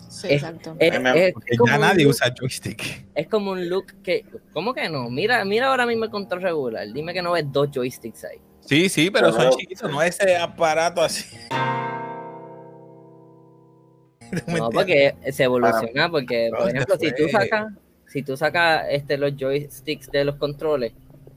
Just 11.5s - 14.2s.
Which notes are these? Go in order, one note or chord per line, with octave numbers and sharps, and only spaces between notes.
C3 E3 F3 A#3 C4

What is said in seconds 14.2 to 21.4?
¿tú me No, porque se evoluciona, porque, por ejemplo, si tú sacas, si tú sacas este, los joysticks de los controles,